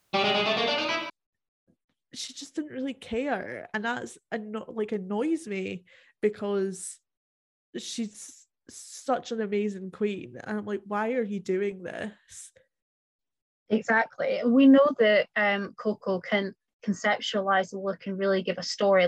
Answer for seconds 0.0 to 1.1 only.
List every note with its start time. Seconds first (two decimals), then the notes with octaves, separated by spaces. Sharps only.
0.14 G3
0.24 G#3
0.35 G#3
0.47 A3
0.58 A#3
0.68 D4
0.78 D#4
0.89 E4